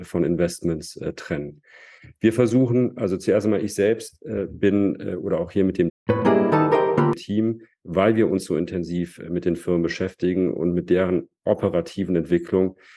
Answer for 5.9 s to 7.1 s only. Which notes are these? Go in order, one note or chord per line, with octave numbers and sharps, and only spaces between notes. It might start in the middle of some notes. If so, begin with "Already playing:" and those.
A2 B4
G3 A#3 D4 E4 G#4 D#5
D#3 D#4 A4 B4 A5
G4 A#4 C5 D#5 E5 G5
D3 A#3 F4 G4 B5